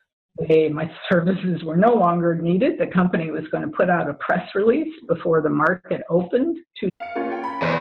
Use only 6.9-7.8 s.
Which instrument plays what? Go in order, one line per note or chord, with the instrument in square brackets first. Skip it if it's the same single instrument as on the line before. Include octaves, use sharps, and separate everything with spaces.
[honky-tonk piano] F5 C#7
A#3 C#4 F4
G5
B5
[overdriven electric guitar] E2 [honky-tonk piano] C5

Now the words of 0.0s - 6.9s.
they, my services were no longer needed. The company was going to put out a press release before the market opened two